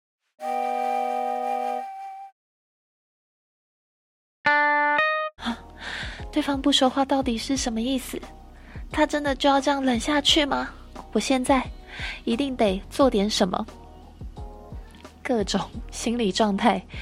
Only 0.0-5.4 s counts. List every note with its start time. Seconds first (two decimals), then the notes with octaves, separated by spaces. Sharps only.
0.41 B3 D#5 G5
4.46 D4
4.98 D#5